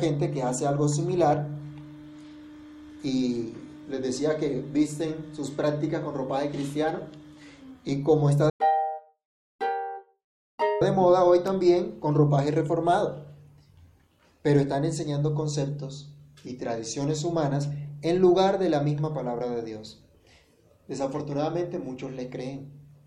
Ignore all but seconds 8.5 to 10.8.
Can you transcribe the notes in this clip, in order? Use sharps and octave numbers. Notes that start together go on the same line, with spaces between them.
A#4 D#5 G5
G4 A#4 C#5
G#4 D#5 A#5